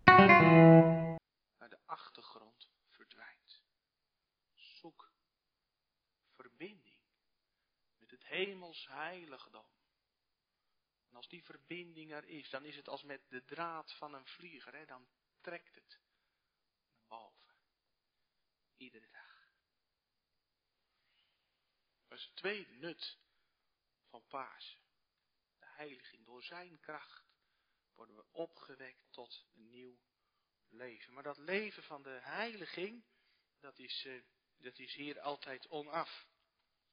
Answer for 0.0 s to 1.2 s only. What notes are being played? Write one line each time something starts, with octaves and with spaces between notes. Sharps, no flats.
F#4
G3
F4
E3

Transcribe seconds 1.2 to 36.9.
naar de achtergrond verdwijnt. Zoek verbinding met het hemels heiligdom. En als die verbinding er is, dan is het als met de draad van een vlieger, hè? dan trekt het naar boven. Iedere dag. Dat is het tweede nut van Pasen. De heiliging. Door zijn kracht worden we opgewekt tot een nieuw leven. Maar dat leven van de heiliging, dat is, eh, dat is hier altijd onaf